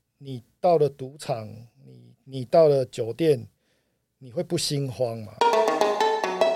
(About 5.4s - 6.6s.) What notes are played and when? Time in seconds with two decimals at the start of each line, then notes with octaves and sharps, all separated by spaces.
5.41 A#4
5.53 A3
5.68 D#3
5.81 G#3
6.00 A4
6.24 F#3
6.41 E5